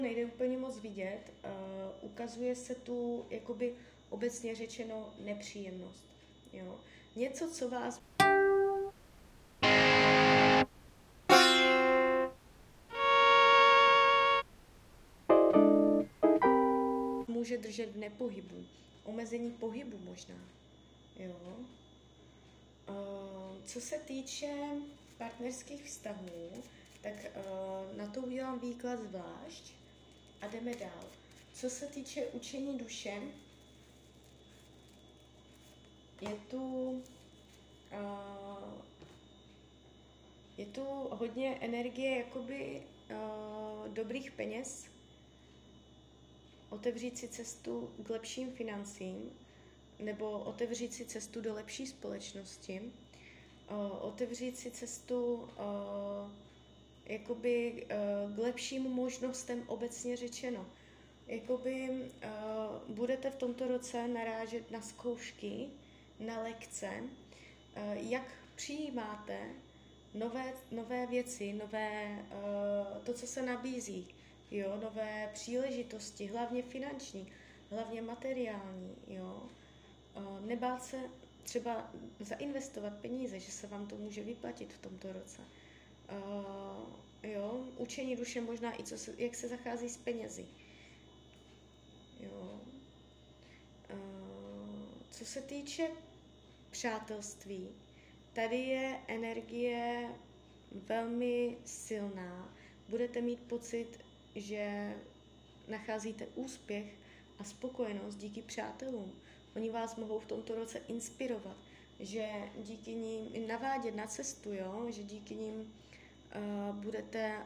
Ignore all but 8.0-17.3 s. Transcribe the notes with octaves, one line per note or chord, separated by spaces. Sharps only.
G4
G#3 C4
C4 F4 F#4
A#4 C#5
E4 F#4 G#4 C5 D5 D#5
G#3 D4 E4 A4 D5 D#5
D#4 E4 G#4 A4 D#5
C4 G4 A#4 G5 B5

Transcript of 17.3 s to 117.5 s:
může držet v nepohybu. Omezení pohybu možná. Jo? Uh, co se týče partnerských vztahů, tak uh, na to udělám výklad zvlášť a jdeme dál. Co se týče učení duše, je tu uh, je tu hodně energie jakoby dobrých peněz, otevřít si cestu k lepším financím, nebo otevřít si cestu do lepší společnosti, otevřít si cestu jakoby k lepším možnostem obecně řečeno. Jakoby budete v tomto roce narážet na zkoušky, na lekce, jak přijímáte nové, nové věci, nové, to, co se nabízí, jo, nové příležitosti, hlavně finanční, hlavně materiální, jo. Nebát se třeba zainvestovat peníze, že se vám to může vyplatit v tomto roce. Uh, jo, učení duše možná i co se, jak se zachází s penězi. Jo. Uh, co se týče přátelství, tady je energie velmi silná. Budete mít pocit, že nacházíte úspěch a spokojenost díky přátelům. Oni vás mohou v tomto roce inspirovat, že díky ním navádět na cestu, jo? že díky nim uh, budete